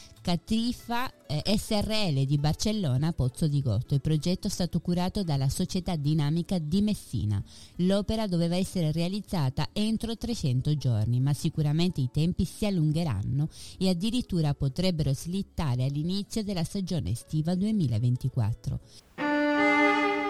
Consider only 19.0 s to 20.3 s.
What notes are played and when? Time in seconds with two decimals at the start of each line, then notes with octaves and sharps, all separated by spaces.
19.18 D4
19.57 G#4